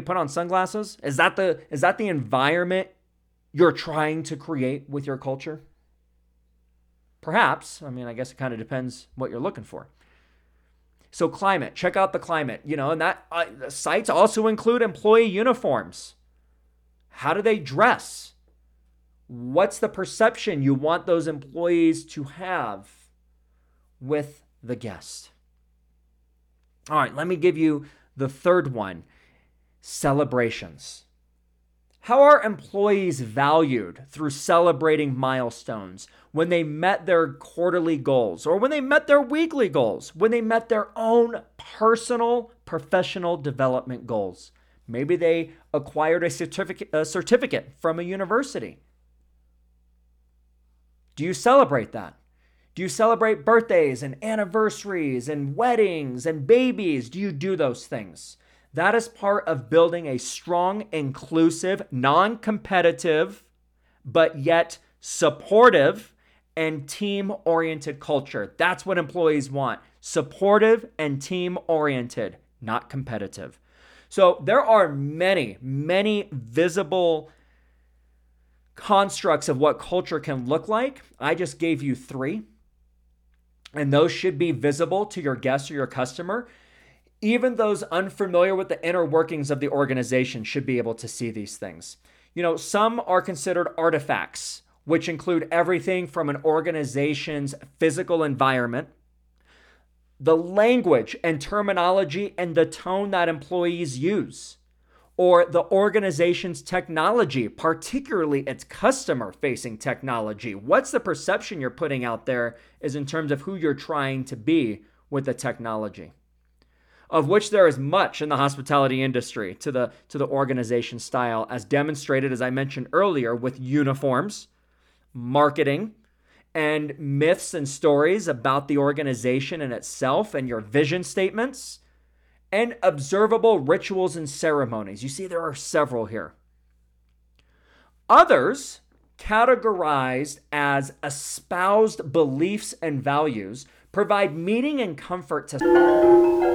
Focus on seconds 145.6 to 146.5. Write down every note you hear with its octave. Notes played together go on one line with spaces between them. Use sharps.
D#4 F4 B4
D#4 C5 F5 G5 C6 C#6
C#5 D#5
F4 F#4 A#4 G#5
A#5
B4 D5 F#5 A#5